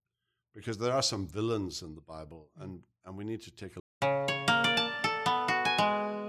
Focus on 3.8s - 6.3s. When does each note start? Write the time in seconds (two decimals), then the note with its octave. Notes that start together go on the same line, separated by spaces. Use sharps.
4.02 C#3
4.28 C#5
4.48 A#3
4.64 D5
4.77 A5
5.04 A4
5.26 B3
5.48 F#4
5.65 G#5
5.78 G#3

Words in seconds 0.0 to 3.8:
because there are some villains in the Bible, and, and we need to take a